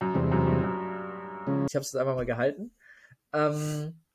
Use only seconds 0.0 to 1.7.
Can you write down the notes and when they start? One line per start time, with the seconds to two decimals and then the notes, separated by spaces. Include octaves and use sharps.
0.01 F#2
0.14 E2 G2 C3 E3 G#3 C4
0.32 F#2
0.47 G2
0.64 F#2
1.47 C#3 F3 G#3 C#4